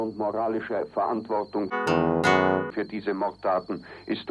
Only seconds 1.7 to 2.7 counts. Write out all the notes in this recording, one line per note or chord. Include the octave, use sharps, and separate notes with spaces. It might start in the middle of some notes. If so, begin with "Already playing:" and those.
Already playing: G#3 B3 F#4
E2 D#3
F#2 G#3 B3 F#4